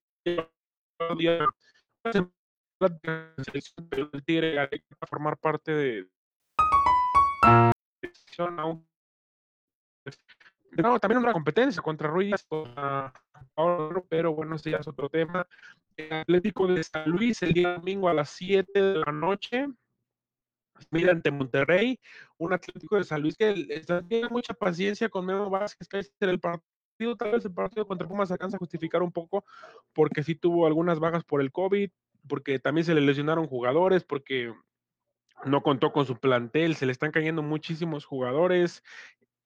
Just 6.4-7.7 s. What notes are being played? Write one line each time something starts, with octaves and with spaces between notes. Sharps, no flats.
D#6
C#6
B5
C#6
A#2 A#3 E6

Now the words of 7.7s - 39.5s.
selección no, también una competencia contra Ruiz, pero bueno, ese ya es otro tema. El Atlético de San Luis el día domingo a las 7 de la noche mira ante Monterrey, un Atlético de San Luis que tiene mucha paciencia con Memo Vázquez, que es el partido, tal vez el partido contra Pumas alcanza a justificar un poco, porque sí tuvo algunas bajas por el COVID, porque también se le lesionaron jugadores, porque no contó con su plantel, se le están cayendo muchísimos jugadores